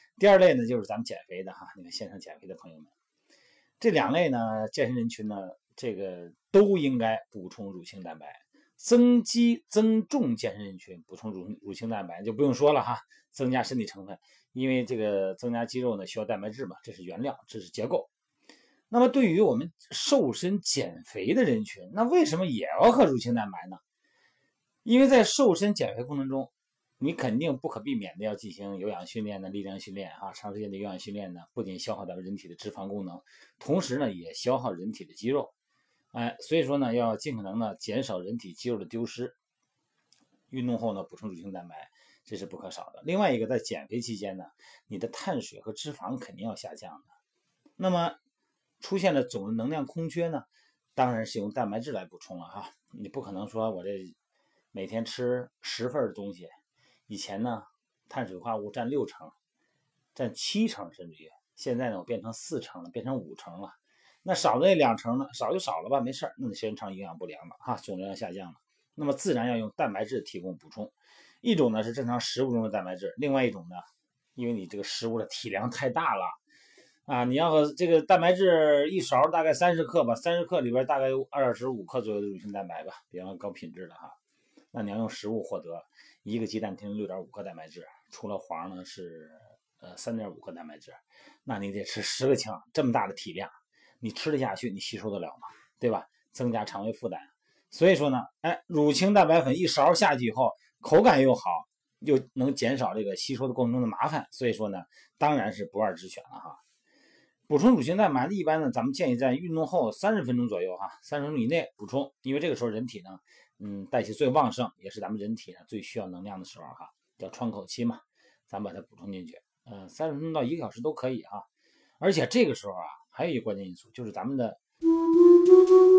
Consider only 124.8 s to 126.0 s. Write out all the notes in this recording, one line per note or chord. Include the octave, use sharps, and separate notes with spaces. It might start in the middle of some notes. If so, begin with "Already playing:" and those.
E4
F4
F#4
F#4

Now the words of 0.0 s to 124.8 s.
第二类呢，就是咱们减肥的哈，那个线上减肥的朋友们，这两类呢，健身人群呢，这个都应该补充乳清蛋白。增肌增重健身人群补充乳乳清蛋白就不用说了哈，增加身体成分，因为这个增加肌肉呢需要蛋白质嘛，这是原料，这是结构。那么对于我们瘦身减肥的人群，那为什么也要喝乳清蛋白呢？因为在瘦身减肥过程中，你肯定不可避免的要进行有氧训练的力量训练啊，长时间的有氧训练呢，不仅消耗咱们人体的脂肪功能，同时呢也消耗人体的肌肉，哎，所以说呢要尽可能的减少人体肌肉的丢失。运动后呢补充乳清蛋白，这是不可少的。另外一个在减肥期间呢，你的碳水和脂肪肯定要下降的。那么出现了总的能量空缺呢，当然是用蛋白质来补充了哈，你不可能说我这。每天吃十份东西，以前呢，碳水化合物占六成，占七成甚至于，现在呢，我变成四成了，变成五成了。那少的那两成呢，少就少了吧，没事那你时间长营养不良了哈，总量下降了，那么自然要用蛋白质提供补充。一种呢是正常食物中的蛋白质，另外一种呢，因为你这个食物的体量太大了啊，你要和这个蛋白质一勺大概三十克吧，三十克里边大概有二十五克左右的乳清蛋白吧，比方高品质的哈。那你要用食物获得一个鸡蛋，提供六点五克蛋白质，除了黄呢是呃三点五克蛋白质，那你得吃十个枪，这么大的体量，你吃得下去？你吸收得了吗？对吧？增加肠胃负担。所以说呢，哎，乳清蛋白粉一勺下去以后，口感又好，又能减少这个吸收的过程中的麻烦，所以说呢，当然是不二之选了哈。补充乳清蛋白，一般呢，咱们建议在运动后三十分钟左右，哈，三十分钟以内补充，因为这个时候人体呢，嗯，代谢最旺盛，也是咱们人体呢最需要能量的时候，哈，叫窗口期嘛，咱把它补充进去，嗯，三十分钟到一个小时都可以，哈，而且这个时候啊，还有一个关键因素，就是咱们的